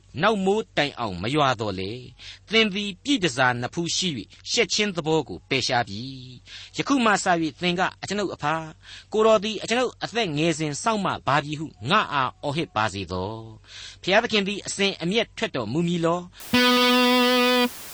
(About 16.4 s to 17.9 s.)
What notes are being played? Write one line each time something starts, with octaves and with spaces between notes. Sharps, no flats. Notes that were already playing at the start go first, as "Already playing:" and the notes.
B3